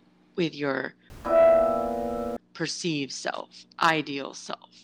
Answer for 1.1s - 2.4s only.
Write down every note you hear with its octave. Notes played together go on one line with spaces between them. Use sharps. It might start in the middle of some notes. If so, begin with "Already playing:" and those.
A#2 B3 E4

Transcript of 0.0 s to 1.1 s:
with your